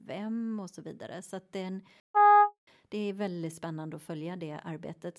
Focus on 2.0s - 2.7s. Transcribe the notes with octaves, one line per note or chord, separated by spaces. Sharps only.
G#4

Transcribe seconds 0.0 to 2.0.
vem och så vidare. Så att det,